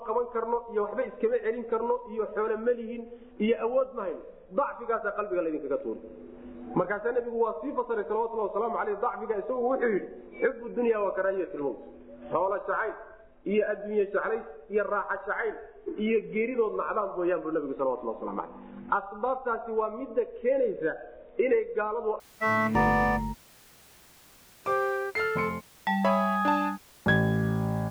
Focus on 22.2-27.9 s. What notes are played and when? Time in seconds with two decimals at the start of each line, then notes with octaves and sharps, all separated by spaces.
22.41 A2 D3 A3 A#3 E5
22.75 G1 B3 D5 A#5
24.66 G4 C5 D6
25.15 A4 F6 A6 C7
25.35 F1 C6 C#7
25.87 G3 A5
26.05 C#5 E5 G#5 B5 D#6
26.45 D4 A5
27.06 A1 G#6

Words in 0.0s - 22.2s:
qaban karno iyo waxba iskama celin karno iyo xoolo malihin iyo awood mahayn dacfigaasaa qalbiga laydinkaga tuuri. Markaasaa nebigu waa sii fasiray salawatullah wasalaamu aleyh dacfiga isagu wuxuu yidhi xubu dunya wa karaahiyat xoolo jacayl iyo adduunye jaclays iyo raaxa jacayl iyo geeridood nacdaan mooyaan buu nabigu salawatullah waslamu aleyh asbaabtaasi waa midda keenaysa inay gaaladu